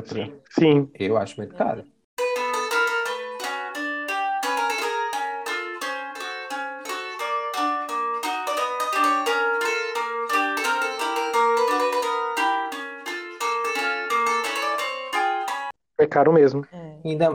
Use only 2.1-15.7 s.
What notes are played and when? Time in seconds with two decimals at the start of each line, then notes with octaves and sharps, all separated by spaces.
2.18 B4
2.36 B3 A4
2.54 A4
2.71 E4 A4 A#4
2.87 A#4
3.05 A3 B4
3.40 C#4 F#4
3.75 D4
4.08 G4
4.43 C#4 B4
4.57 A#4
4.70 A4
4.78 F4
4.82 G#4 A#4
5.13 C#4
5.46 F4 A4
5.81 C#4 C5
6.15 A4
6.20 F#4
6.50 C#4
6.85 F#4 A4
7.19 A#3 D5
7.54 D4 F#4
7.89 A#3
8.23 D#4 F#4
8.47 D5
8.57 B3 D#5
8.80 D#5
8.93 D4 G4
9.04 C#5
9.26 C#4 A#4
9.61 F4 A4
9.95 A#3
10.29 D4 G4
10.57 A4
10.64 C4 A#4
10.82 A4
10.99 E4 G4 A#4
11.16 A#4
11.33 A#3 A#4
11.57 B4
11.68 D4 F#4
11.80 B4
11.93 B4
12.02 B3 A#4
12.37 E4 G4
12.72 C#4
13.06 F4 A4
13.41 A#3 A4
13.65 A4
13.75 C#4 F4
14.10 A#3
14.26 A4
14.44 C#4 E4 A4 C#5
14.56 C#5
14.62 D5
14.78 C4 C#5
15.13 F4 G#4 G5
15.48 C#4 B5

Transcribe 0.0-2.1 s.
Pra... Sim. Eu acho muito caro.